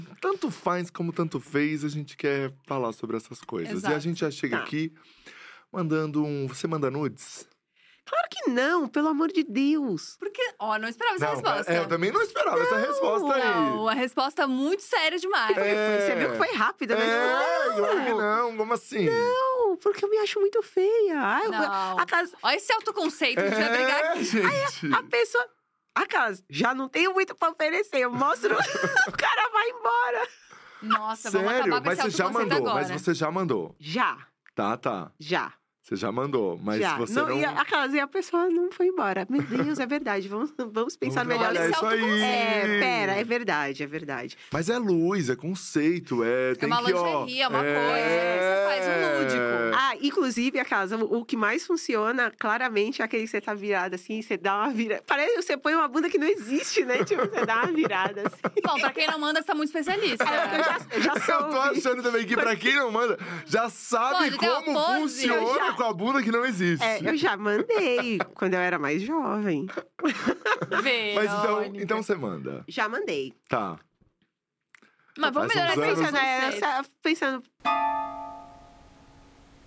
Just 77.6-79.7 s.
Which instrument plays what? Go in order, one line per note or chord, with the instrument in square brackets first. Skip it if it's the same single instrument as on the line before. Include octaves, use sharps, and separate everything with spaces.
[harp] C#4 E5 F5 A5 D6 D#6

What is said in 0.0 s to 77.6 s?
tanto faz como tanto fez, a gente quer falar sobre essas coisas. E a Exato. gente já chega Tá. aqui mandando um. Você manda nudes? Que não, pelo amor de Deus. Porque, ó, não esperava essa Não, resposta. é, eu também não esperava essa resposta aí. Não, a resposta muito séria demais. É. Você viu que foi rápida, né? É, claro que não, como assim? Não, porque eu me acho muito feia. Ai, Não. a casa, Olha esse autoconceito, a gente vai brigar É, aqui. gente. a pessoa. A casa, já não tenho muito pra oferecer. Eu mostro, o cara vai embora. Nossa, vamos Sério? acabar com Mas esse você já autoconceito mandou, agora. mas você já mandou. Já, Tá, tá. já. Você já mandou, mas já. você não. E a, a casa, e a pessoa não foi embora. Meu Deus, é verdade. Vamos, vamos pensar Vamos melhor. isso aí. É, pera, é verdade, é verdade. Mas é luz, é conceito, é. Tem uma que, ó, lingerie, é uma coisa, você faz um lúdico. Ah, inclusive, a casa, o o que mais funciona, claramente, é aquele que você tá virado assim, você dá uma virada. Parece que você põe uma bunda que não existe, né? Tipo, você dá uma virada assim. Bom, pra quem não manda, você tá muito especialista. É, eu já, eu já Eu tô achando também que pra quem não manda, já sabe como funciona com a bunda que não existe. É, eu já mandei quando eu era mais jovem. Mas então, Verônica. então você manda. Já mandei. Tá. Mas vamos Faz uns melhorar esse anos- Pensando, essa- pensando,